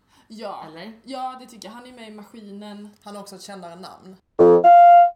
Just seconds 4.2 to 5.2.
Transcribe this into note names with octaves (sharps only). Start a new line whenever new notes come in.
F2
F5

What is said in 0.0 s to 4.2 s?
Ja. eller? ja, det tycker jag. Han är med i Maskinen. Han har också ett kändare namn.